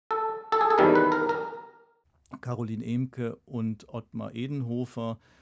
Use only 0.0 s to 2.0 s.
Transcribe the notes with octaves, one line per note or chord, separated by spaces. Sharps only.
A4
A4
G#4
A4
E2 C3 D#3 G3 A#4
B4
A#4
A#4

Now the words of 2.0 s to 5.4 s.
Caroline Emke und Ottmar Edenhofer,